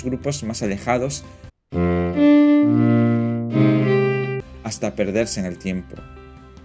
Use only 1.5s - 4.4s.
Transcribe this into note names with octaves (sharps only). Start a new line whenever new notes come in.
F2
D4
A#2
C3 G#3 D#4
G4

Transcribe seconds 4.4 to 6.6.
hasta perderse en el tiempo.